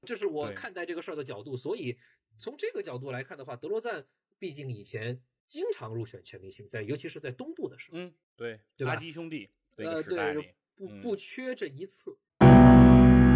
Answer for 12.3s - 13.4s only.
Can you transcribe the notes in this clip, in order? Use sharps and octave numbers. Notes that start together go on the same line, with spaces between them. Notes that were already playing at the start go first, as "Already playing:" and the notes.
C2 B2 F#3 B3 E4 G5